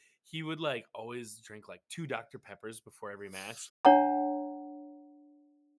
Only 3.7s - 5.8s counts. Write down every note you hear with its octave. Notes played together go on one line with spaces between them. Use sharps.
D4 C#5 F#5 A#5